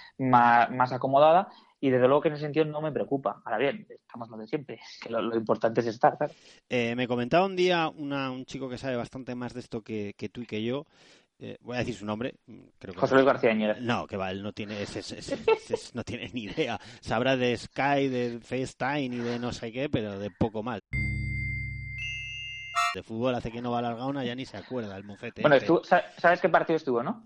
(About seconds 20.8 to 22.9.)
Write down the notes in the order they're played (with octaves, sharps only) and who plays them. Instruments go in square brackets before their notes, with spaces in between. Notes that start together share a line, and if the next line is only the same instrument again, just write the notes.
[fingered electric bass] C2 G#2 [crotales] C7
[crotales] E7 F7
[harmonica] F5 D6 E6 [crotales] C#6 A#6 D7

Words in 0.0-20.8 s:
más acomodada y desde luego que en ese sentido no me preocupa. Ahora bien, estamos lo de siempre, que lo, lo importante es estar. claro. Eh, me comentaba un día una- un chico que sabe bastante más de esto que, que tú y que yo. Eh, voy a decir su nombre. mm, Creo que José Luis García Ñeres. No, que va, él no tiene, ese- no tiene ni idea. Sabrá de Sky, de FaceTime y de no sé qué, pero de poco más.